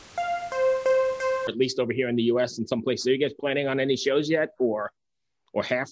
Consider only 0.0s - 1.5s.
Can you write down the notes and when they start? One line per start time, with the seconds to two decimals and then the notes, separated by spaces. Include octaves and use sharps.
0.18 F5
0.52 C5
0.86 C5
1.20 C5